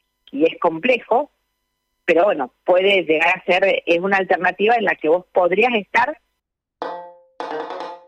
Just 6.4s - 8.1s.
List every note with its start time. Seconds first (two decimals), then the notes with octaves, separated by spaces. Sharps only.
6.82 F3
7.40 F3
7.51 D#3
7.60 F3
7.70 F#3
7.80 F3